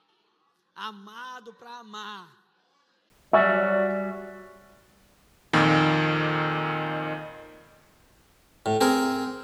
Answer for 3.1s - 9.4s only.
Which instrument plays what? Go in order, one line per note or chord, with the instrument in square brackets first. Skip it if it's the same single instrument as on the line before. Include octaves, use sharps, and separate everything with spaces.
[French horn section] F#3 D5 [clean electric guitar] G3 F#4 [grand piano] E5 [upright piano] G#5 C#6 E6
[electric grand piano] F2 A#2 D#3
[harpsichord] A2
C4 G#4 A#4